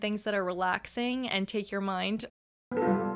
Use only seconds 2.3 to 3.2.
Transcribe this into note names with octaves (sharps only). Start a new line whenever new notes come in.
B3
A4
F4
G3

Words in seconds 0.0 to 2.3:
things that are relaxing and take your mind